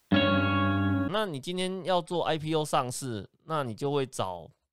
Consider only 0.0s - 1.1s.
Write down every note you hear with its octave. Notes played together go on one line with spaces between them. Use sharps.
G2 C#4 C#5